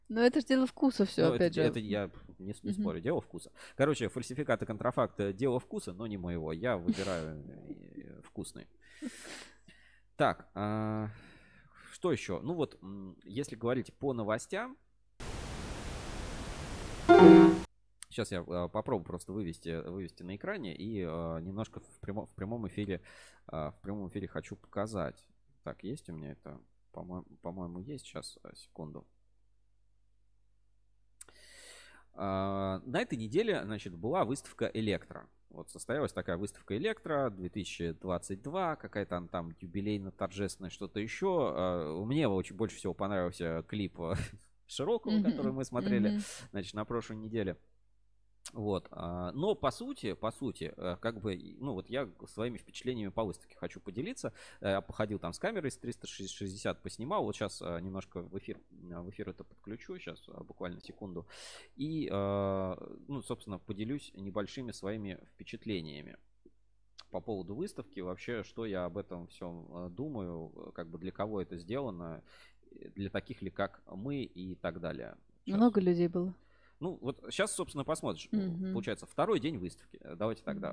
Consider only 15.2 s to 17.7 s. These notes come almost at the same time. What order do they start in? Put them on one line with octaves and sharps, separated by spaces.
F4 G4 F#3 E3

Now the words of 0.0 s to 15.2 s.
Но это же дело вкуса все, ну, опять это, же. Это я не, не спорю, дело вкуса. Короче, фальсификат и контрафакт– дело вкуса, но не моего. Я выбираю э, вкусные. Так, а, что еще? Ну вот, если говорить по новостям,